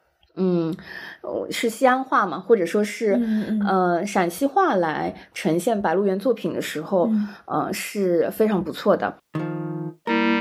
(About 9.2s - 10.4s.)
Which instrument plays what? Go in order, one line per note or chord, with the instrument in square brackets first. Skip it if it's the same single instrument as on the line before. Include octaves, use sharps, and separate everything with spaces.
[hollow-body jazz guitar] D#3 F3
[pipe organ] G3 [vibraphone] A#3 E4 [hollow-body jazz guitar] A#4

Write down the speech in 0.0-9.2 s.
嗯，呃是西安话嘛，或者说是、嗯陕西话来呈现《白鹿原》作品的时候，嗯呃是非常不错的。